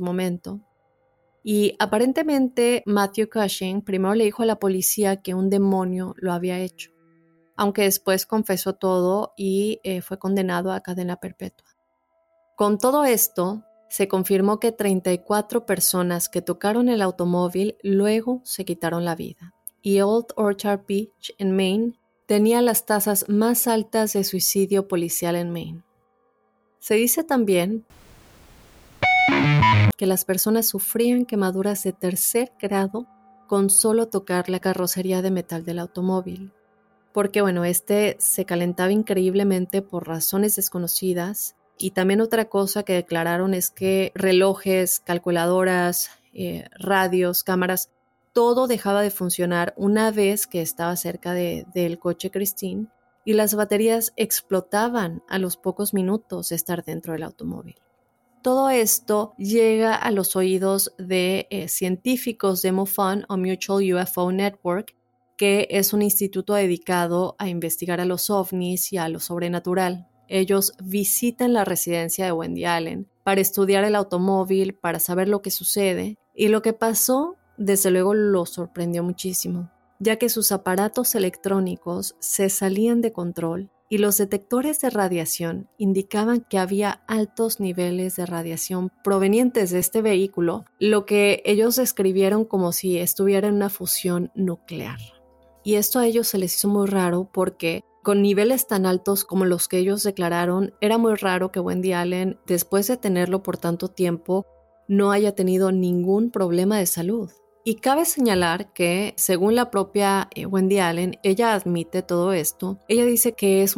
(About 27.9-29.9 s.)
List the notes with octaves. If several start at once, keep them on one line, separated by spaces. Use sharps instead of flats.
F#5
C#4 F4
D3
A2 B5
G#2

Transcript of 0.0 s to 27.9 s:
momento. Y aparentemente Matthew Cushing primero le dijo a la policía que un demonio lo había hecho, aunque después confesó todo y eh, fue condenado a cadena perpetua. Con todo esto, se confirmó que 34 personas que tocaron el automóvil luego se quitaron la vida. Y Old Orchard Beach en Maine tenía las tasas más altas de suicidio policial en Maine. Se dice también